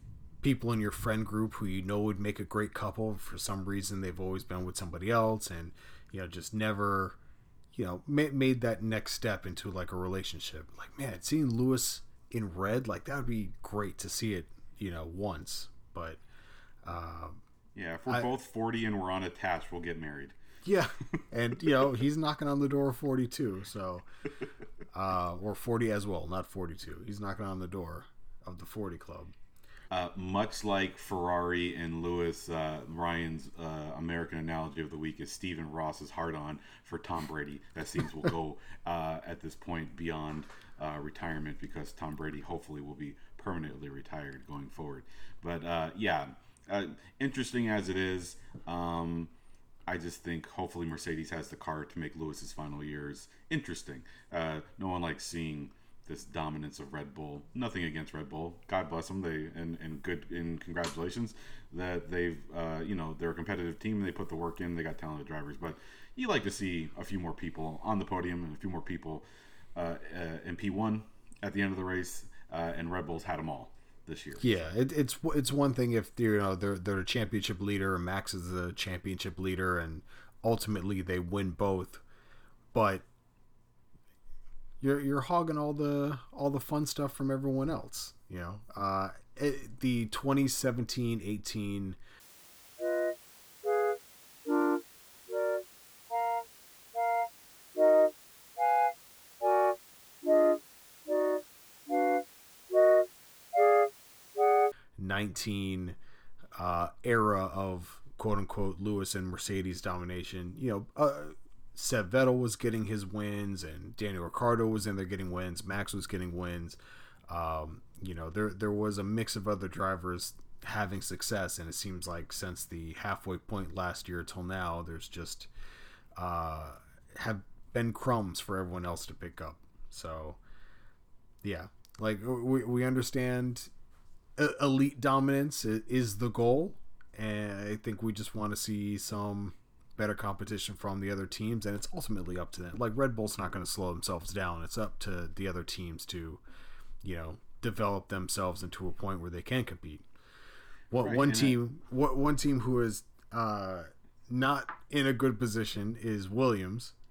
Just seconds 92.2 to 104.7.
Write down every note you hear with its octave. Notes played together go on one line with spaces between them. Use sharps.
F4 B4 D#5
G#4 B4 F5
D4 F4 A#4
F#4 A#4 D5
A#4 F5 A#5
A#4 F5 A#5
D#4 F#4 A#4 D#5
B4 F5 G#5
F#4 A#4 D5 G#5
D4 F4 G#4 D#5
D#4 F#4 D5
D4 F#4 B4 F5
F#4 A#4 D#5
G#4 D5 F5
G#4 D5 F#5